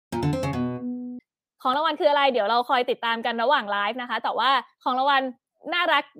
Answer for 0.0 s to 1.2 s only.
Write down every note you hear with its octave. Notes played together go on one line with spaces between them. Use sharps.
A#2
D3
C4
C#3
B2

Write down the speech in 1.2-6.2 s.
ของรางวัลคืออะไร เดี๋ยวเราคอยติดตามกันระหว่างไลฟ์นะคะ แต่ว่าของรางวัลน่ารัก